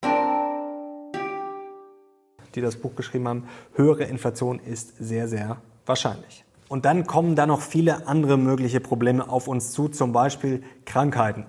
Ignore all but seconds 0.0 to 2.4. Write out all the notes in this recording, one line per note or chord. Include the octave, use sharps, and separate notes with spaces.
C4 D4 A#4
G4